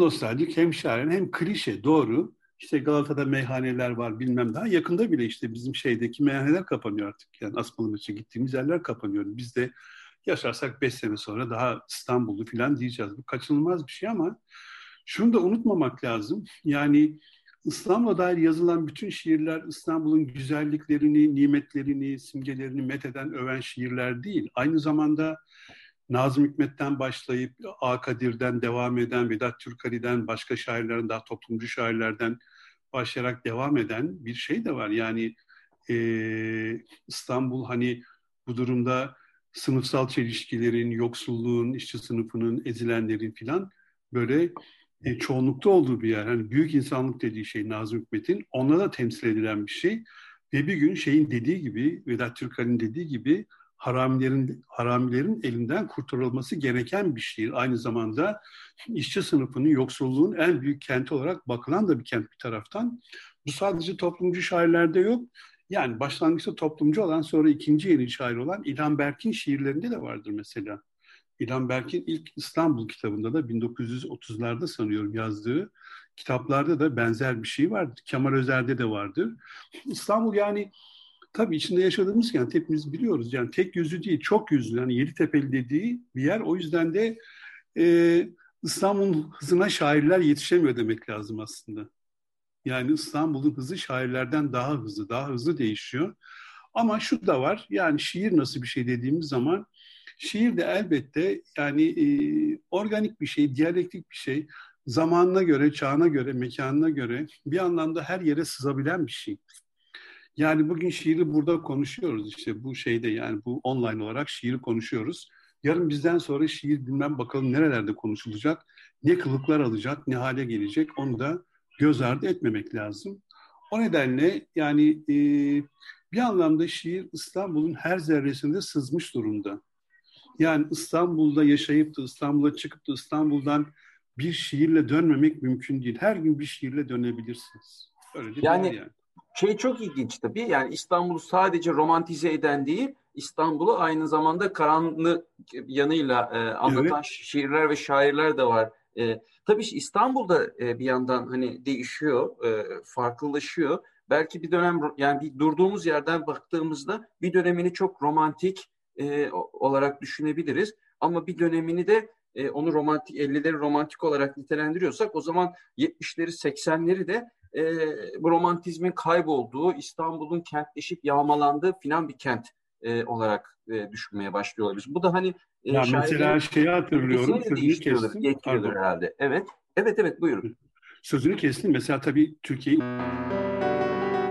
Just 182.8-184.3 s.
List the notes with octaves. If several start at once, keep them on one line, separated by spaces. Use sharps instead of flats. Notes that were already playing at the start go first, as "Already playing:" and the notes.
Already playing: B2
F2
G3
D3 F#4
F#4
G3
G4
F#4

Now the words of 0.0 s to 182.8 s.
nostaljik hem şairane hem klişe doğru. İşte Galata'da meyhaneler var bilmem daha. Yakında bile işte bizim şeydeki meyhaneler kapanıyor artık. Yani Asmalımaç'a gittiğimiz yerler kapanıyor. Biz de yaşarsak beş sene sonra daha İstanbul'u falan diyeceğiz. Bu kaçınılmaz bir şey ama şunu da unutmamak lazım. Yani İstanbul'a dair yazılan bütün şiirler İstanbul'un güzelliklerini, nimetlerini, simgelerini metheden, öven şiirler değil. Aynı zamanda Nazım Hikmet'ten başlayıp A. Kadir'den devam eden, Vedat Türkali'den, başka şairlerin daha toplumcu şairlerden başlayarak devam eden bir şey de var. Yani e, İstanbul hani bu durumda sınıfsal çelişkilerin, yoksulluğun, işçi sınıfının, ezilenlerin filan böyle e, çoğunlukta olduğu bir yer. Hani büyük insanlık dediği şey Nazım Hikmet'in onunla da temsil edilen bir şey. Ve bir gün şeyin dediği gibi, Vedat Türkal'in dediği gibi haramilerin haramilerin elinden kurtarılması gereken bir şehir. Aynı zamanda işçi sınıfının yoksulluğun en büyük kenti olarak bakılan da bir kent bir taraftan. Bu sadece toplumcu şairlerde yok. Yani başlangıçta toplumcu olan sonra ikinci yeni şair olan İlhan Berk'in şiirlerinde de vardır mesela. İlhan Berk'in ilk İstanbul kitabında da 1930'larda sanıyorum yazdığı kitaplarda da benzer bir şey vardır. Kemal Özer'de de vardır. İstanbul yani tabii içinde yaşadığımız kent hepimiz biliyoruz. Yani tek yüzü değil, çok yüzlü. Yani Yeditepe'li dediği bir yer. O yüzden de e, İstanbul'un hızına şairler yetişemiyor demek lazım aslında. Yani İstanbul'un hızı şairlerden daha hızlı, daha hızlı değişiyor. Ama şu da var, yani şiir nasıl bir şey dediğimiz zaman şiir de elbette yani e, organik bir şey, diyalektik bir şey. Zamanına göre, çağına göre, mekanına göre bir anlamda her yere sızabilen bir şey. Yani bugün şiiri burada konuşuyoruz işte bu şeyde yani bu online olarak şiiri konuşuyoruz. Yarın bizden sonra şiir bilmem bakalım nerelerde konuşulacak, ne kılıklar alacak, ne hale gelecek onu da göz ardı etmemek lazım. O nedenle yani e, bir anlamda şiir İstanbul'un her zerresinde sızmış durumda. Yani İstanbul'da yaşayıp da İstanbul'a çıkıp da İstanbul'dan bir şiirle dönmemek mümkün değil. Her gün bir şiirle dönebilirsiniz. Öyle değil yani, yani şey çok ilginç tabii. Yani İstanbul'u sadece romantize eden değil, İstanbul'u aynı zamanda karanlık yanıyla e, anlatan evet. şiirler ve şairler de var. E, tabii İstanbul'da e, bir yandan hani değişiyor, e, farklılaşıyor. Belki bir dönem yani bir durduğumuz yerden baktığımızda bir dönemini çok romantik e, olarak düşünebiliriz. Ama bir dönemini de e, onu romantik 50'leri romantik olarak nitelendiriyorsak o zaman 70'leri 80'leri de e, bu romantizmin kaybolduğu, İstanbul'un kentleşip yağmalandığı filan bir kent e, olarak e, düşünmeye başlıyoruz. Bu da hani e, ya mesela şeyi hatırlıyorum. Sözünü kestim. herhalde. Evet. Evet evet buyurun. Sözünü kestim. Mesela tabii Türkiye'yi